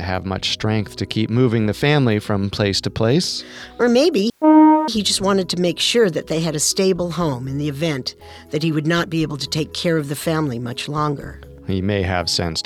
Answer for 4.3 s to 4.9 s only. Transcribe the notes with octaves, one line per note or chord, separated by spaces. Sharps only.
D#4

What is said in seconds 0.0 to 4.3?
have much strength to keep moving the family from place to place. Or maybe